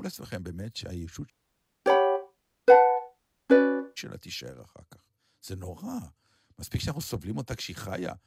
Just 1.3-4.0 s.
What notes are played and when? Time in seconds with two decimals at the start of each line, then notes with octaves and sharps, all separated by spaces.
1.86 G4 C#5 F#5 B5
2.68 B4 F#5 A5
3.50 C#4 F#4 B4 D5